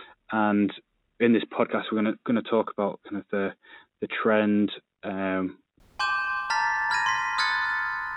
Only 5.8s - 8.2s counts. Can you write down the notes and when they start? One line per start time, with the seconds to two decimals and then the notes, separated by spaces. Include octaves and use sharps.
5.99 G#5 C6 D6 G6 E7
6.50 A5 A#5 F6 A6 B6
6.90 B5 F6 G#6 A#6 D#7
7.06 C6 B6
7.38 D#6 F6 F#6 G#6 A6 C#7